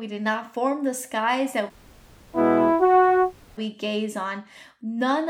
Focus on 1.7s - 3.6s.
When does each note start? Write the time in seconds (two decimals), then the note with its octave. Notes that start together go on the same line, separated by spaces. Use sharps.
2.35 B2 G#3 B3 E4
2.81 F#4